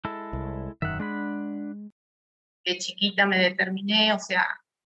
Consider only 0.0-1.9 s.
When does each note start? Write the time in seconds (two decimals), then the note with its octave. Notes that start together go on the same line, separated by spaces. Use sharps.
0.05 G#3 E4 A4
0.33 C2
0.82 E1 F#2 D#3 E5 F#5
1.00 G#3 D4 F#5 B5